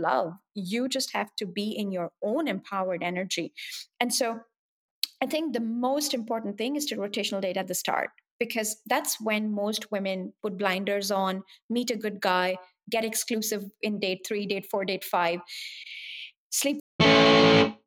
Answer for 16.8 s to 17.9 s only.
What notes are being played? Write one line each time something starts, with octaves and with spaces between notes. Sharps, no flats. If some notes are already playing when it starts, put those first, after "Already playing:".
A3 C#4